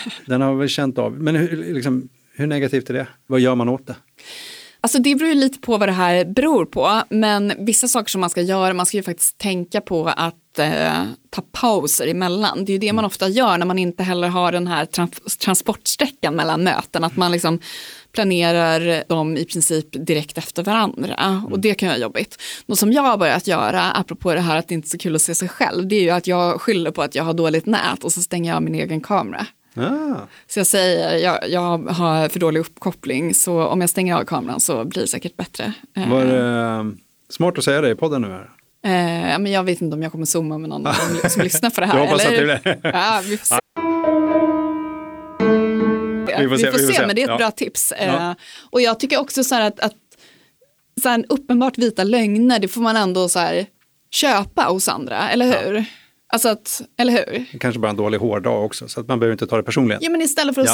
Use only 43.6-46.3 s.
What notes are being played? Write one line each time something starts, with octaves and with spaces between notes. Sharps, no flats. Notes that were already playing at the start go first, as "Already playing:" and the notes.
E4
D#4
E4
D#4
A3
A3